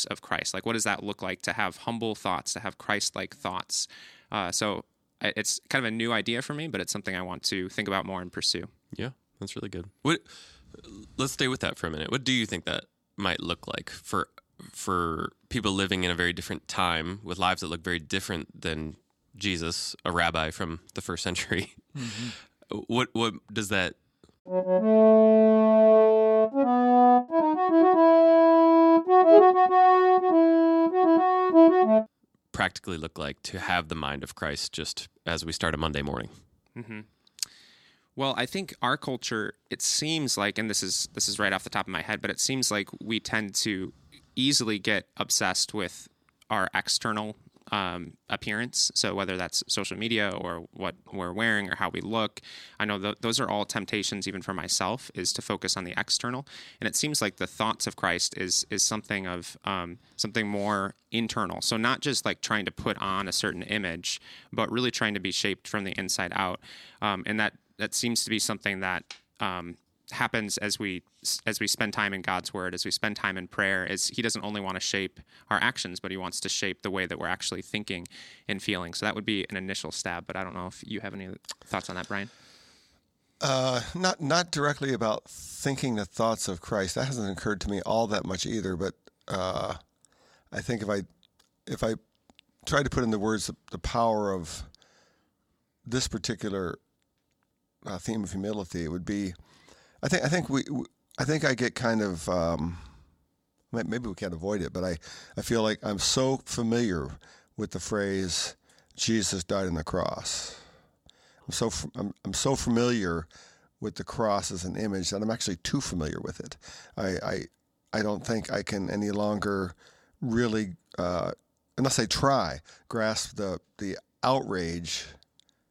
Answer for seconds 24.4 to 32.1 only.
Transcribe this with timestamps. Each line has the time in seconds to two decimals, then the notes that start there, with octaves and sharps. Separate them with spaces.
24.48 F#3
24.63 F#3
24.78 A3
26.54 C#4
26.62 B3
27.31 E4
27.39 D#4
27.54 F#4
27.70 E4
27.81 F#4
27.93 E4
29.07 F#4
29.23 E4
29.32 G#4
29.38 F#4
29.54 F#4
29.69 F#4
30.21 F#4
30.30 E4
30.92 F#4
31.04 E4
31.16 F#4
31.53 E4
31.69 F#4
31.84 A3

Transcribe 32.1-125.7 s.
practically look like to have the mind of Christ just as we start a Monday morning? Mm-hmm. Well, I think our culture, it seems like, and this is this is right off the top of my head, but it seems like we tend to easily get obsessed with our external um, appearance. So whether that's social media or what we're wearing or how we look, I know th- those are all temptations, even for myself, is to focus on the external. And it seems like the thoughts of Christ is is something of um, something more internal. So not just like trying to put on a certain image, but really trying to be shaped from the inside out. Um, and that that seems to be something that um, happens as we as we spend time in God's word, as we spend time in prayer, is He doesn't only want to shape our actions, but He wants to shape the way that we're actually thinking and feeling. So that would be an initial stab. But I don't know if you have any thoughts on that, Brian. Uh, not not directly about thinking the thoughts of Christ. That hasn't occurred to me all that much either. But uh, I think if I if I try to put in the words the power of this particular uh, theme of humility, it would be. I think I think we I think I get kind of um, maybe we can't avoid it, but I I feel like I'm so familiar with the phrase Jesus died on the cross. I'm so I'm, I'm so familiar with the cross as an image that I'm actually too familiar with it. I I, I don't think I can any longer really, uh, unless I try, grasp the the outrage